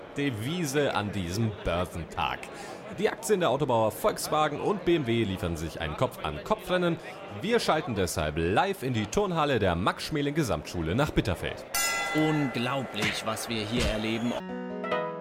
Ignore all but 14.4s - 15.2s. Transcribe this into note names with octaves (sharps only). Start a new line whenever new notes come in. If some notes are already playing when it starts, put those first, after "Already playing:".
Already playing: F#3
B3
G#3
E5
E3 B4 D#5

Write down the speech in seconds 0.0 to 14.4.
Devise an diesem Börsentag. Die Aktien der Autobauer Volkswagen und BMW liefern sich ein Kopf-an-Kopf-Rennen. Wir schalten deshalb live in die Turnhalle der Max-Schmeling-Gesamtschule nach Bitterfeld. Unglaublich, was wir hier erleben.